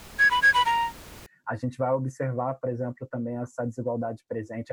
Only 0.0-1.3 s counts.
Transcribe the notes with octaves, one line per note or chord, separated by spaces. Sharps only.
G#6
B5
G#6
B5
A#5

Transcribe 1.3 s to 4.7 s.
a gente vai observar, por exemplo, também essa desigualdade presente.